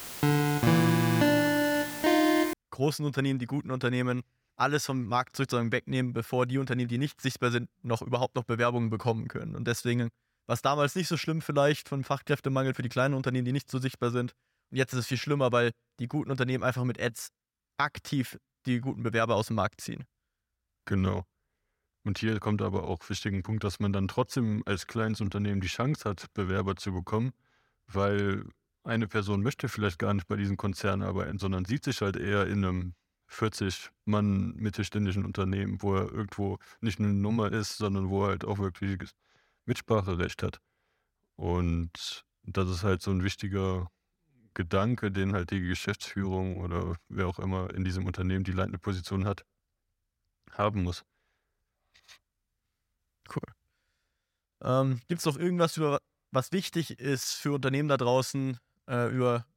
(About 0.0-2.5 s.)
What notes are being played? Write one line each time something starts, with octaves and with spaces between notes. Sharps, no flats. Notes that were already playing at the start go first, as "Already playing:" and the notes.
D3
A#2 E3
D4
D#4 F4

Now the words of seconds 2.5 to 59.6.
großen Unternehmen, die guten Unternehmen alles vom Markt sozusagen wegnehmen, bevor die Unternehmen, die nicht sichtbar sind, noch überhaupt noch Bewerbungen bekommen können. Und deswegen war es damals nicht so schlimm vielleicht von Fachkräftemangel für die kleinen Unternehmen, die nicht so sichtbar sind. Und jetzt ist es viel schlimmer, weil die guten Unternehmen einfach mit Ads aktiv die guten Bewerber aus dem Markt ziehen. Genau. Und hier kommt aber auch wichtigen Punkt, dass man dann trotzdem als kleines Unternehmen die Chance hat, Bewerber zu bekommen, weil eine Person möchte vielleicht gar nicht bei diesem Konzern arbeiten, sondern sieht sich halt eher in einem 40 Mann mittelständischen Unternehmen, wo er irgendwo nicht eine Nummer ist, sondern wo er halt auch wirklich Mitspracherecht hat. Und das ist halt so ein wichtiger Gedanke, den halt die Geschäftsführung oder wer auch immer in diesem Unternehmen die leitende Position hat, haben muss. Cool. Ähm, Gibt es noch irgendwas, über, was wichtig ist für Unternehmen da draußen, äh, über